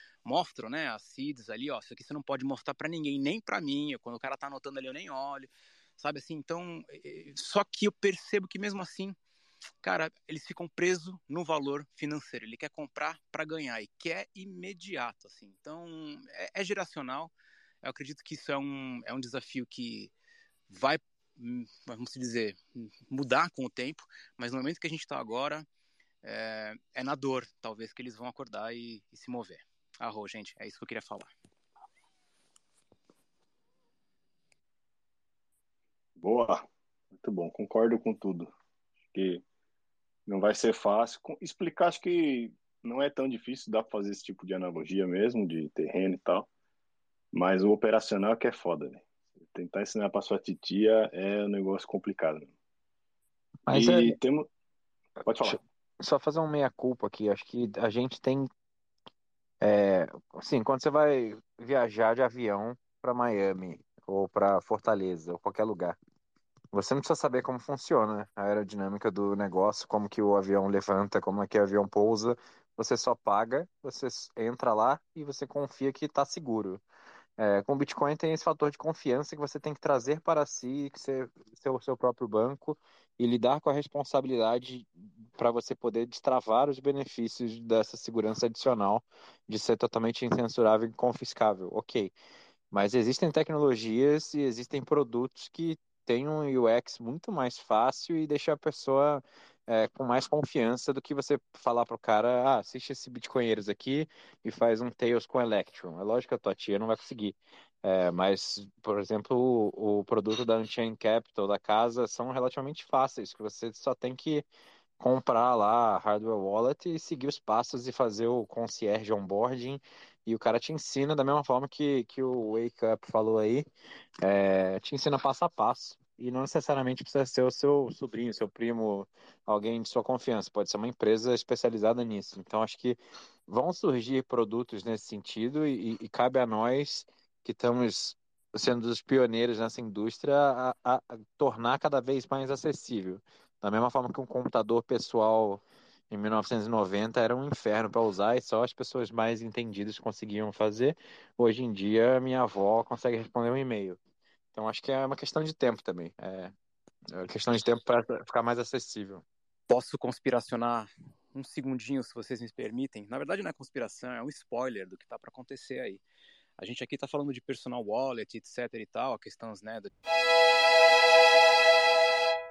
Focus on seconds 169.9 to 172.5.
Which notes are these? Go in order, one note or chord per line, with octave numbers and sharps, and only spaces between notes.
B4 E5 G#5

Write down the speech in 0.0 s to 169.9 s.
mostro, né, as seeds ali, ó, isso aqui você não pode mostrar para ninguém, nem para mim. Quando o cara tá anotando ali eu nem olho. Sabe assim? Então, só que eu percebo que mesmo assim, cara, eles ficam presos no valor financeiro. Ele quer comprar para ganhar e quer imediato, assim. Então, é, é geracional. Eu acredito que isso é um, é um desafio que vai vamos dizer, mudar com o tempo, mas no momento que a gente está agora, é, é, na dor, talvez, que eles vão acordar e, e se mover. Arro, gente, é isso que eu queria falar. Boa, muito bom, concordo com tudo. Acho que não vai ser fácil. Explicar, acho que não é tão difícil, dá para fazer esse tipo de analogia mesmo, de terreno e tal. Mas o operacional é que é foda, né? Tentar ensinar para sua titia é um negócio complicado. Mas e é... temos. Pode falar. Só fazer um meia-culpa aqui. Acho que a gente tem. É, assim, quando você vai viajar de avião para Miami, ou para Fortaleza, ou qualquer lugar, você não precisa saber como funciona a aerodinâmica do negócio, como que o avião levanta, como é que o avião pousa. Você só paga, você entra lá e você confia que está seguro. É, com o Bitcoin tem esse fator de confiança que você tem que trazer para si, ser, ser o seu próprio banco e lidar com a responsabilidade para você poder destravar os benefícios dessa segurança adicional de ser totalmente incensurável e confiscável. Ok. Mas existem tecnologias e existem produtos que tem um UX muito mais fácil e deixa a pessoa é, com mais confiança do que você falar pro cara, ah, assiste esse Bitcoinheiros aqui e faz um Tails com Electron. É lógico que a tua tia não vai conseguir. É, mas, por exemplo, o, o produto da Unchained Capital da casa são relativamente fáceis, que você só tem que comprar lá a hardware wallet e seguir os passos e fazer o concierge onboarding e o cara te ensina da mesma forma que, que o Wake Up falou aí, é, te ensina passo a passo e não necessariamente precisa ser o seu sobrinho, seu primo, alguém de sua confiança, pode ser uma empresa especializada nisso. Então acho que vão surgir produtos nesse sentido e, e cabe a nós que estamos sendo os pioneiros nessa indústria a, a, a tornar cada vez mais acessível. Da mesma forma que um computador pessoal em 1990 era um inferno para usar e só as pessoas mais entendidas conseguiam fazer. Hoje em dia, minha avó consegue responder um e-mail. Então, acho que é uma questão de tempo também. É, é questão de tempo para ficar mais acessível. Posso conspiracionar um segundinho, se vocês me permitem? Na verdade, não é conspiração, é um spoiler do que está para acontecer aí. A gente aqui está falando de personal wallet, etc e tal, a questão né, das